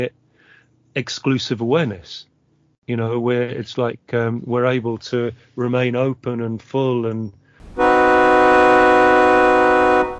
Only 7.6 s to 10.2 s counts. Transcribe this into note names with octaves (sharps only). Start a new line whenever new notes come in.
C4 D#4 F#4 B4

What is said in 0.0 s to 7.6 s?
it exclusive awareness you know where it's like um, we're able to remain open and full and